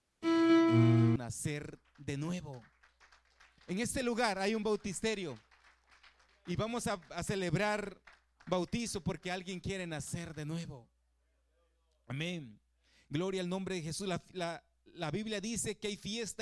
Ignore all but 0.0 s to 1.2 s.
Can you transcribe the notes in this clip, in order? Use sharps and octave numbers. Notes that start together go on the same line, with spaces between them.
E4
A#2